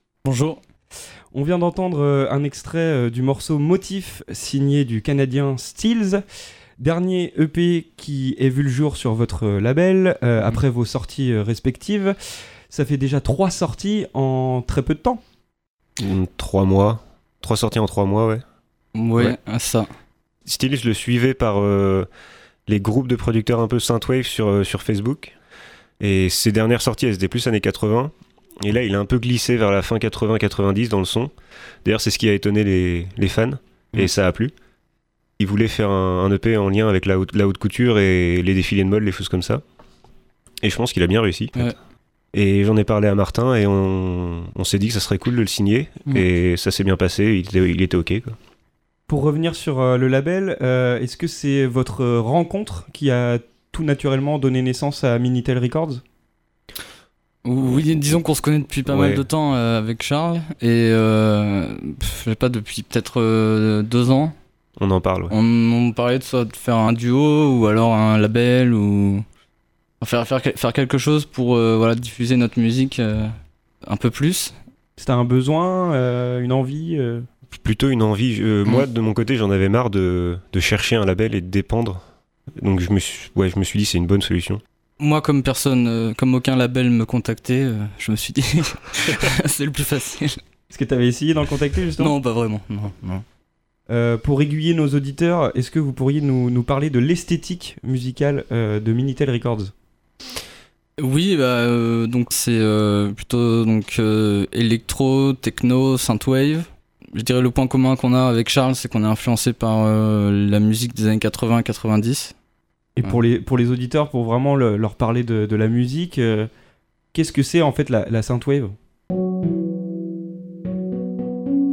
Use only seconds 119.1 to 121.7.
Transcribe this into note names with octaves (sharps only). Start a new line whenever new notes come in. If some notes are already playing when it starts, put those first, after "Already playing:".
Already playing: F#3
E3
F#3
B3
B3
C#4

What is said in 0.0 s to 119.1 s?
Bonjour. On vient d'entendre euh, un extrait euh, du morceau Motif signé du Canadien Steels. Dernier EP qui est vu le jour sur votre label euh, Mhm. après vos sorties respectives. Ça fait déjà trois sorties en très peu de temps. Trois mois. Trois sorties en trois mois, ouais. Ouais, Ouais. ça. Style, je le suivais par euh, les groupes de producteurs un peu synthwave sur, euh, sur Facebook. Et ses dernières sorties, elles étaient plus années 80. Et là, il a un peu glissé vers la fin 80-90 dans le son. D'ailleurs, c'est ce qui a étonné les, les fans. Et Mhm. ça a plu. Il voulait faire un, un EP en lien avec la haute, la haute couture et les défilés de mode, les choses comme ça. Et je pense qu'il a bien réussi. en fait. Ouais. Et j'en ai parlé à Martin et on, on s'est dit que ça serait cool de le signer. Mhm. Et ça s'est bien passé, il était, il était ok. Quoi. Pour revenir sur euh, le label, euh, est-ce que c'est votre rencontre qui a tout naturellement donné naissance à Minitel Records? Oui, disons qu'on se connaît depuis pas mal de temps euh, avec Charles. Et euh, pff, je sais pas, depuis peut-être euh, deux ans. On en parle. ouais. On, on parlait de soit de faire un duo ou alors un label ou. Faire, faire, faire quelque chose pour euh, voilà, diffuser notre musique euh, un peu plus. C'était un besoin, euh, une envie euh? Plutôt une envie. euh. Moi, de mon côté, j'en avais marre de, de chercher un label et de dépendre. Donc je me suis, ouais, je me suis dit c'est une bonne solution. Moi, comme personne, euh, comme aucun label me contactait, euh, je me suis dit c'est le plus facile. Est-ce que tu avais essayé d'en contacter justement Non, pas vraiment. Non, non. Euh, Pour aiguiller nos auditeurs, est-ce que vous pourriez nous, nous parler de l'esthétique musicale euh, de Minitel Records? Oui, bah, euh, donc c'est euh, plutôt donc euh, électro, techno, synthwave. Je dirais le point commun qu'on a avec Charles, c'est qu'on est influencé par euh, la musique des années 80-90. Et Ouais. pour, les, pour les auditeurs, pour vraiment le- leur parler de, de la musique, euh, qu'est-ce que c'est en fait la, la synthwave?